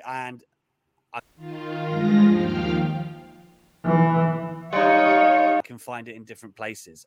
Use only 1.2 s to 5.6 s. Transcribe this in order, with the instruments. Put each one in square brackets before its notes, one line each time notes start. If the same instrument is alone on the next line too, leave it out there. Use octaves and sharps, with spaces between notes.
[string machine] D#3 F4
G2 F3 G#3 F4 A#6
D#2 F3 F5 G5 F6
[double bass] E3
[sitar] G3 D#4 [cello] C#5 D#5 [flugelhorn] F5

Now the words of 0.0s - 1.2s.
and I